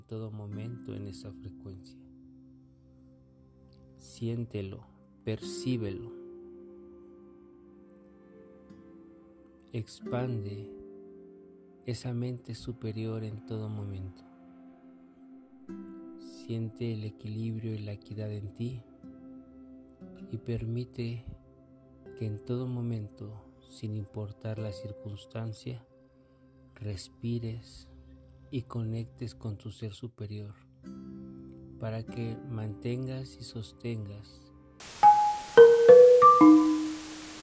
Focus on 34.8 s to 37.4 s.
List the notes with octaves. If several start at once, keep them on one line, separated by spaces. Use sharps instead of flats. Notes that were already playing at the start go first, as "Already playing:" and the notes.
G#5
A#4
B4
D6
D#4